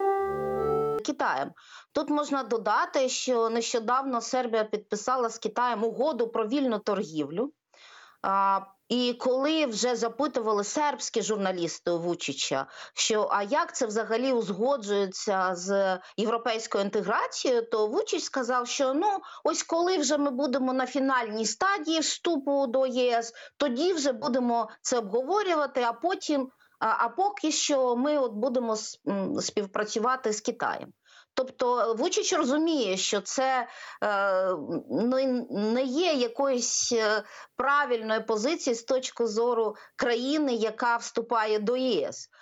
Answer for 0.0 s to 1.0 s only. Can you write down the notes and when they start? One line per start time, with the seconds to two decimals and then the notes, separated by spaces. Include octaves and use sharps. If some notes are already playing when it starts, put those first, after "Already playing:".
Already playing: G4
0.19 D2
0.52 D3 A4